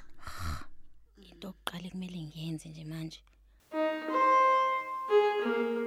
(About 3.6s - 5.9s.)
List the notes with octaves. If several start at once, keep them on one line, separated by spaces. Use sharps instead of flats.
D#4
C5
G#4
A#3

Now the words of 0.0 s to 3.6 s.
Into yokuqala ekumele ngiyenze nje manje